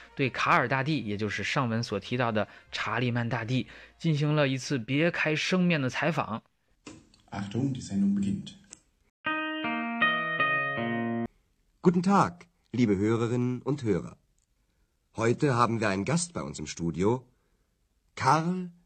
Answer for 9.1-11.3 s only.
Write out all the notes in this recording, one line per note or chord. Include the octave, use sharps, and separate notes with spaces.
D#4
A#3
E3 D#5
C#3 D#5
A#2